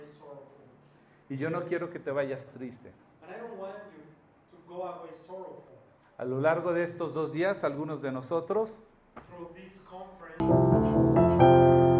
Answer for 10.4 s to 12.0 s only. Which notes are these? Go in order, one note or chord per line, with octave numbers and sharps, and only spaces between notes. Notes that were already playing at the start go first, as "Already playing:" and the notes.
Already playing: C2
C3 F3
D2
C3 E3
F2 E5
C3 F3 G5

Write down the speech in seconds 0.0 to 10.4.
Y yo no quiero que te vayas triste. A lo largo de estos dos días, algunos de nosotros